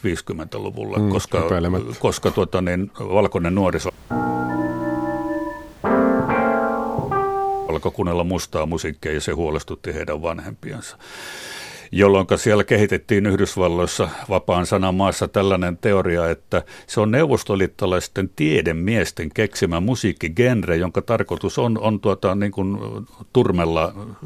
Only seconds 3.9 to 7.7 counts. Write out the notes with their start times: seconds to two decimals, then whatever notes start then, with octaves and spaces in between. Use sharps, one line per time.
4.10 B1 A#4
4.50 D#4 E4 D5
5.84 G3 A3 A#3 C4
6.28 A3 A#3 C#4 C5 E5 G5
7.11 G4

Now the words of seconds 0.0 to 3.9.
50-luvulla, mm, koska, koska tuota, niin, valkoinen nuoriso